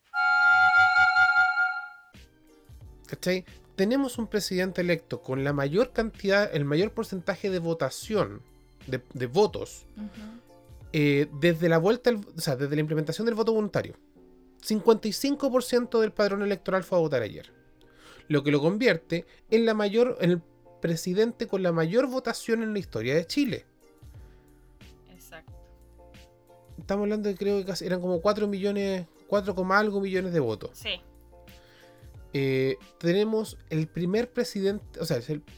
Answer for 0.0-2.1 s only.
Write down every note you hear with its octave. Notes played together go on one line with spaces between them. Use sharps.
F#5 G#5 F6